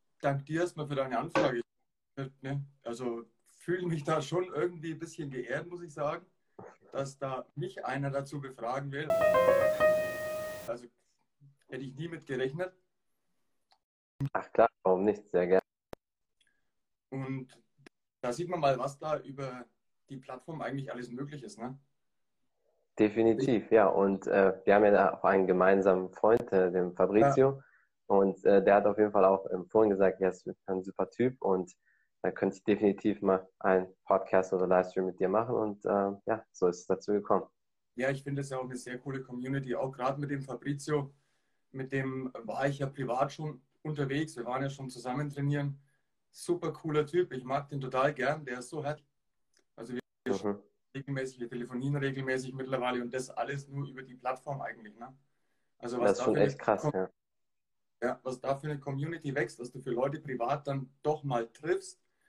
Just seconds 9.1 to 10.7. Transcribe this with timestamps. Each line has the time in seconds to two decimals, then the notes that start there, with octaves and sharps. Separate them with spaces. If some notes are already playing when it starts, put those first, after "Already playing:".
Already playing: E5
9.21 D#5
9.34 C5
9.48 C#5
9.61 D#5
9.80 D#5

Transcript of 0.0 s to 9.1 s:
danke dir erstmal für deine Anfrage. Ne? Also fühle mich da schon irgendwie ein bisschen geehrt, muss ich sagen, dass da mich einer dazu befragen will.